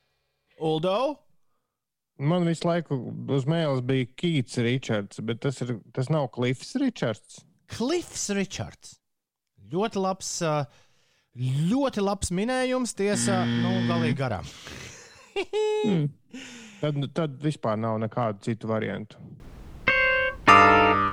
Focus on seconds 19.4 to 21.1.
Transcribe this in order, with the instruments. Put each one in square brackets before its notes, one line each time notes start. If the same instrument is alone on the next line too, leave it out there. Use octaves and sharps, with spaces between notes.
[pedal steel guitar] C5 C#5
[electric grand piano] G2 D6 D#6 [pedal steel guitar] D#4 A4 F5